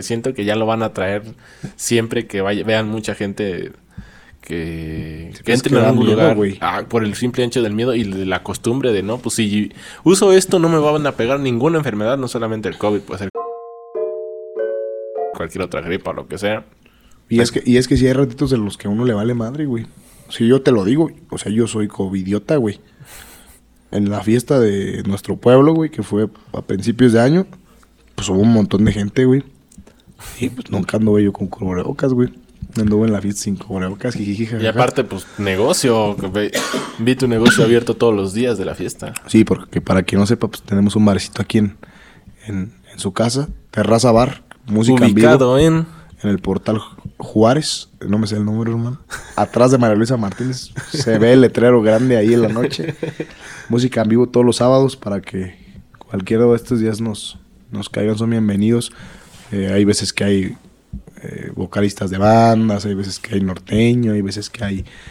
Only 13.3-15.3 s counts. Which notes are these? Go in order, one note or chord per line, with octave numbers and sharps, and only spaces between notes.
A#4 F5 C6
F#4 A4 D#5
F#4 A4 C#5
A4 C5 F5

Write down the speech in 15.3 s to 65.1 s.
cualquier otra gripa o lo que sea. Y es que, y es que si hay ratitos en los que a uno le vale madre, güey. Si yo te lo digo, o sea, yo soy covidiota, güey. En la fiesta de nuestro pueblo, güey, que fue a principios de año, pues hubo un montón de gente, güey. Y pues nunca ando yo con cubrebocas, güey. Anduve en la fiesta sin cubrebocas. jijiji, Y aparte, pues, negocio. Vi tu negocio abierto todos los días de la fiesta. Sí, porque para quien no sepa, pues tenemos un barecito aquí en, en, en su casa. Terraza Bar. Música en vivo. Ubicado en... En el portal Juárez. No me sé el número, hermano. Atrás de María Luisa Martínez. Se ve el letrero grande ahí en la noche. Música en vivo todos los sábados para que cualquiera de estos días nos, nos caigan. Son bienvenidos. Eh, hay veces que hay eh, vocalistas de bandas, hay veces que hay norteño, hay veces que hay